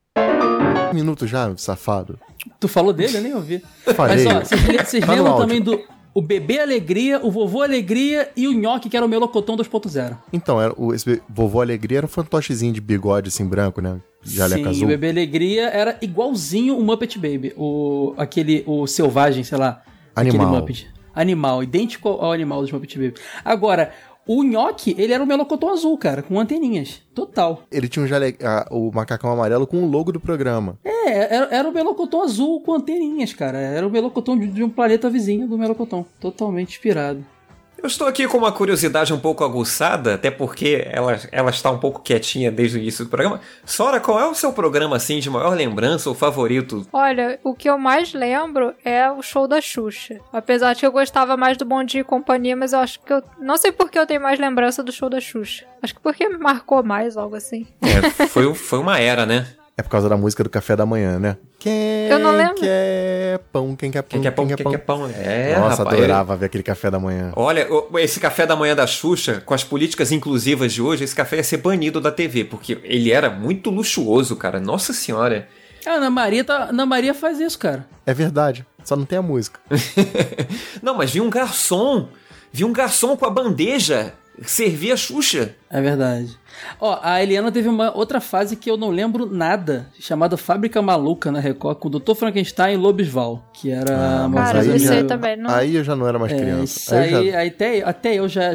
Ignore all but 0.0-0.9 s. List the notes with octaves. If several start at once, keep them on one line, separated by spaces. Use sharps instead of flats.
A3 C#5 E5 F5 C6
B3 D4 D#4 F#4
A#3 F4 D6 D#6
G2 A#2 C#3 G3
C#5 F#5 C#6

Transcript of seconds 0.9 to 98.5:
minutos já, safado. Tu falou dele? Eu nem ouvi. Falei. Mas ó, vocês vocês Tá lembram também do o Bebê Alegria, o Vovô Alegria e o Nhoque, que era o Melocotão 2.0. Então, era, o, esse vovô Alegria era um fantochezinho de bigode assim branco, né? Jaleco Sim, azul. o Bebê Alegria era igualzinho o Muppet Baby. O, aquele, o selvagem, sei lá. Animal. Aquele Muppet. Animal, idêntico ao animal dos Muppet Baby. Agora, o Nhoque, ele era o Melocotão azul, cara, com anteninhas. Total. Ele tinha um jale... ah, o macacão amarelo com o logo do programa. É, era, era o Melocotão azul com anteninhas, cara. Era o Melocotão de, de um planeta vizinho do Melocotão. Totalmente inspirado. Eu estou aqui com uma curiosidade um pouco aguçada, até porque ela, ela está um pouco quietinha desde o início do programa. Sora, qual é o seu programa assim de maior lembrança ou favorito? Olha, o que eu mais lembro é o show da Xuxa. Apesar de que eu gostava mais do Bom Dia e Companhia, mas eu acho que eu. Não sei por que eu tenho mais lembrança do show da Xuxa. Acho que porque me marcou mais, algo assim. É, foi, foi uma era, né? É por causa da música do café da manhã, né? Quem Eu não lembro. quer pão, quem quer pão, Quem quer pão, quem quer pão? É, Nossa, rapaz. adorava ver aquele café da manhã. Olha, esse café da manhã da Xuxa, com as políticas inclusivas de hoje, esse café ia ser banido da TV, porque ele era muito luxuoso, cara. Nossa senhora. A Ana Maria, tá, Ana Maria faz isso, cara. É verdade. Só não tem a música. Não, mas vi um garçom. Vi um garçom com a bandeja servir a Xuxa. É verdade. Ó, a Eliana teve uma outra fase que eu não lembro nada, chamada Fábrica Maluca na Record, com o Dr. Frankenstein e Lobisval, que era uma Cara, coisa aí isso já- aí também não. Aí eu já não era mais É, criança. isso Aí eu aí, já- aí até, até eu já,